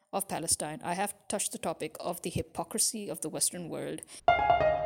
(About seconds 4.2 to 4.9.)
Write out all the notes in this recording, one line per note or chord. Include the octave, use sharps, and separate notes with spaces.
F5
G#5
F5
D#5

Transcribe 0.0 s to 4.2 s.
of Palestine, I have touched the topic of the hypocrisy of the Western world,